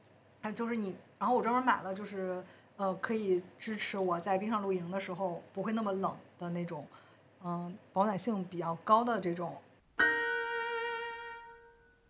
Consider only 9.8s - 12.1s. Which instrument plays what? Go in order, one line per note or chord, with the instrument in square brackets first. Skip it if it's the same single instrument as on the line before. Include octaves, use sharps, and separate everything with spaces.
[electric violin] A#4 [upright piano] F#6 G6 A#6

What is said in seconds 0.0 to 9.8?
啊，就是你，然后我专门买了，就是呃，可以支持我在冰上露营的时候不会那么冷的那种，嗯、保暖性比较高的这种，